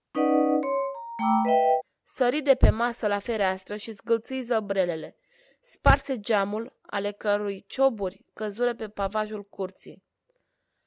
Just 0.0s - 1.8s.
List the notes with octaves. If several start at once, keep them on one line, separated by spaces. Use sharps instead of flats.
C#4 D#4 B4 D5 D#5 F#5
C#5 C6
A#5
A3 G5 A#5 B5 D6 E6
B4 D#5 E5 G5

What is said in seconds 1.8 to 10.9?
sări de pe masă la fereastră și zgâlții zăbrelele. Sparse geamul, ale cărui cioburi căzură pe pavajul curții.